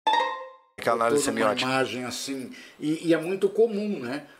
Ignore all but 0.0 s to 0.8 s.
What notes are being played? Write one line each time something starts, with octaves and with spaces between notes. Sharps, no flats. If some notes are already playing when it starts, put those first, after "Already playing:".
A5
A#5
C5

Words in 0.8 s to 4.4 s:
Aquela análise semiótica. Uma imagem assim. E, e é muito comum, né?